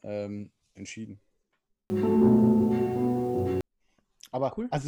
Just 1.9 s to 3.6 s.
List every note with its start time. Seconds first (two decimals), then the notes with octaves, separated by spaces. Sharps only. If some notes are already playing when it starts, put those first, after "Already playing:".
Already playing: G#2 F#3
2.03 A3
2.21 B2
2.40 B2
2.59 F#4
2.78 F#4
2.96 B3
3.15 F#4
3.34 F#2